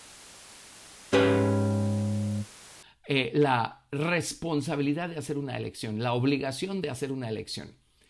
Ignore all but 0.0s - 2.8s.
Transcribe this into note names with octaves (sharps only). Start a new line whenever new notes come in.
G#2 C#4 G4 B4